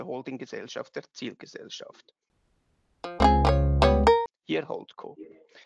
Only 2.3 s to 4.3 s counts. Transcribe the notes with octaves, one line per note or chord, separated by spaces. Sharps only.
F3
C#2 C4 F#4 G#4
F3 G4 C#5
G3 B3 C#5
A#4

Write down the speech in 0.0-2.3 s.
Holdinggesellschaft der Zielgesellschaft,